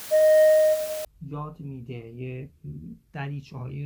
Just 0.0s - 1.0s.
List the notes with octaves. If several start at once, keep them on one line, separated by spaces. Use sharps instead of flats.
D#5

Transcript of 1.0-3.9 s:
یاد میده یه دریچه هایی